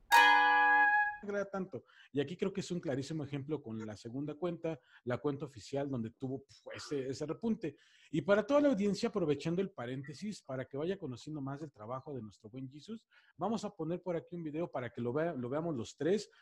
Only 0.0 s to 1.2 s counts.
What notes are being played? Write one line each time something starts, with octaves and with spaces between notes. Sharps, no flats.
D4 B4 G#5 A#5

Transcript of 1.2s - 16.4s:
agrada tanto. Y aquí creo que es un clarísimo ejemplo con la segunda cuenta, la cuenta oficial, donde tuvo ese, ese, repunte. Y para toda la audiencia, aprovechando el paréntesis, para que vaya conociendo más del trabajo de nuestro buen Jesus, vamos a poner por aquí un video para que lo, vean, lo veamos los tres,